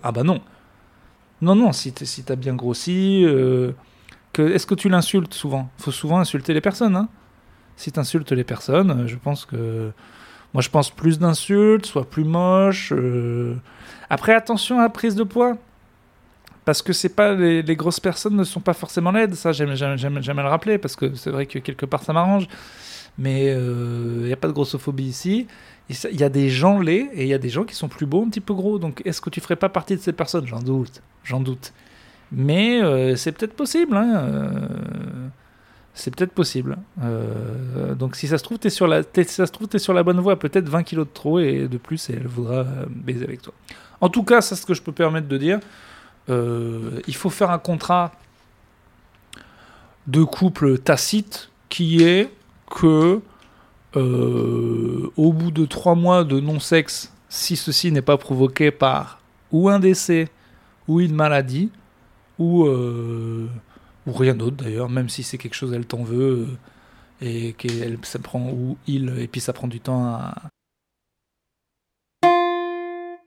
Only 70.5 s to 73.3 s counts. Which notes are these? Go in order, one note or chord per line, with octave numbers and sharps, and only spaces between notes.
F4